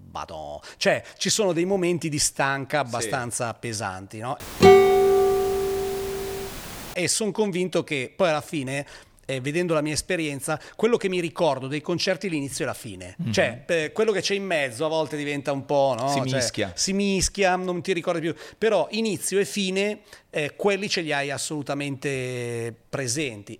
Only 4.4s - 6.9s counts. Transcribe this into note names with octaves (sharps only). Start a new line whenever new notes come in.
D2 G4 F#5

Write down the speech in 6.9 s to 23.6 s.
E sono convinto che poi alla fine. Eh, vedendo la mia esperienza, quello che mi ricordo dei concerti l'inizio e la fine. Cioè, eh, quello che c'è in mezzo a volte diventa un po'. No? Si Cioè, mischia. si mischia, non ti ricordi più. Però inizio e fine, eh, quelli ce li hai assolutamente presenti.